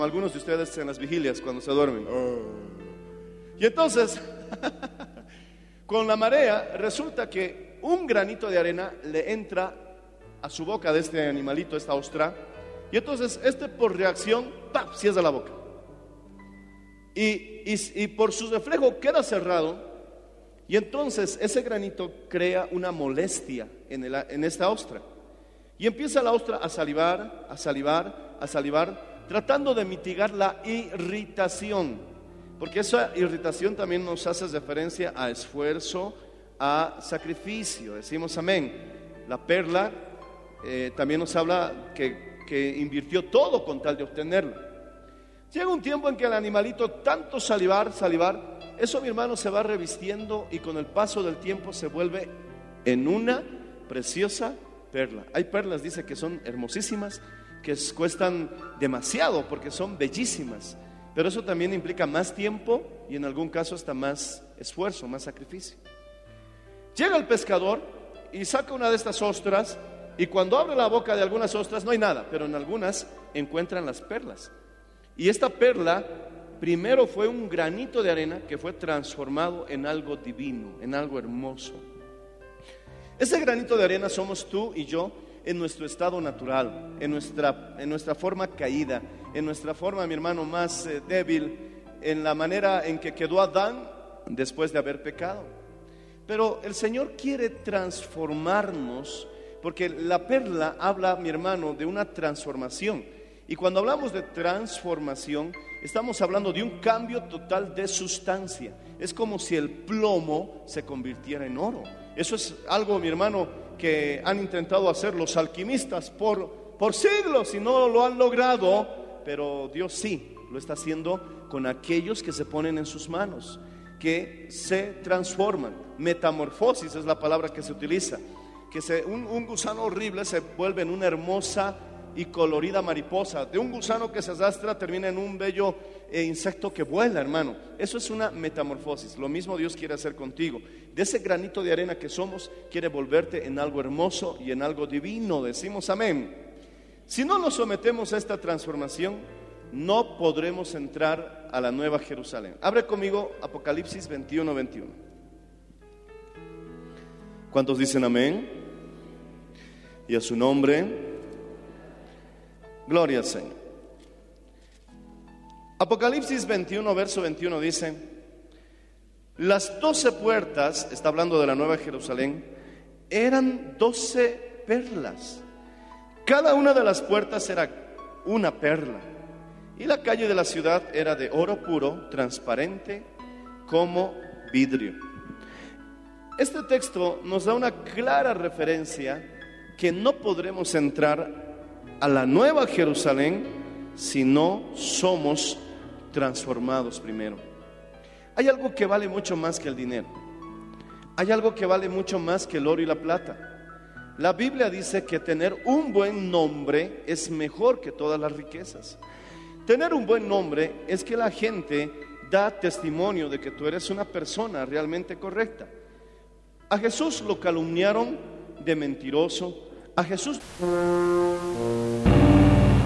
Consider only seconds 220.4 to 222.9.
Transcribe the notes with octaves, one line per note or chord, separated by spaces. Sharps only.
F3
A#2
A#1 G2 C#3 D4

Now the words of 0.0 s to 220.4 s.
algunos de ustedes en las vigilias cuando se duermen. Y entonces, con la marea, resulta que un granito de arena le entra a su boca de este animalito, esta ostra, y entonces este por reacción, ¡pap!, cierra la boca. Y, y- y por su reflejo queda cerrado, y entonces ese granito crea una molestia en, en esta ostra. Y empieza la ostra a salivar, a salivar, a salivar, tratando de mitigar la irritación. Porque esa irritación también nos hace referencia a esfuerzo, a sacrificio. Decimos amén. La perla eh, también nos habla que, que invirtió todo con tal de obtenerla. Llega un tiempo en que el animalito tanto salivar, salivar, eso mi hermano se va revistiendo y con el paso del tiempo se vuelve en una preciosa perla. Hay perlas, dice, que son hermosísimas, que es- cuestan demasiado porque son bellísimas, pero eso también implica más tiempo y en algún caso hasta más esfuerzo, más sacrificio. Llega el pescador y saca una de estas ostras y cuando abre la boca de algunas ostras no hay nada, pero en algunas encuentran las perlas. Y esta perla primero fue un granito de arena que fue transformado en algo divino, en algo hermoso. Ese granito de arena somos tú y yo en nuestro estado natural, en nuestra, en nuestra forma caída, en nuestra forma, mi hermano, más eh, débil, en la manera en que quedó Adán después de haber pecado. Pero el Señor quiere transformarnos, porque la perla habla, mi hermano, de una transformación. Y cuando hablamos de transformación, estamos hablando de un cambio total de sustancia. Es como si el plomo se convirtiera en oro. Eso es algo, mi hermano, que han intentado hacer los alquimistas por, por siglos y no lo han logrado, pero Dios sí lo está haciendo con aquellos que se ponen en sus manos, que se transforman. Metamorfosis es la palabra que se utiliza. Que se, un, un gusano horrible se vuelve en una hermosa y colorida mariposa. De un gusano que se arrastra termina en un bello eh, insecto que vuela, hermano. Eso es una metamorfosis. Lo mismo Dios quiere hacer contigo. De ese granito de arena que somos, quiere volverte en algo hermoso y en algo divino. Decimos amén. Si no nos sometemos a esta transformación, no podremos entrar a la nueva Jerusalén. Abre conmigo Apocalipsis 21, 21. ¿Cuántos dicen amén? Y a su nombre. Gloria al Señor. Apocalipsis 21, verso 21 dice, las doce puertas, está hablando de la Nueva Jerusalén, eran doce perlas. Cada una de las puertas era una perla. Y la calle de la ciudad era de oro puro, transparente, como vidrio. Este texto nos da una clara referencia que no podremos entrar a la nueva Jerusalén si no somos transformados primero. Hay algo que vale mucho más que el dinero. Hay algo que vale mucho más que el oro y la plata. La Biblia dice que tener un buen nombre es mejor que todas las riquezas. Tener un buen nombre es que la gente da testimonio de que tú eres una persona realmente correcta. A Jesús lo calumniaron de mentiroso, a Jesús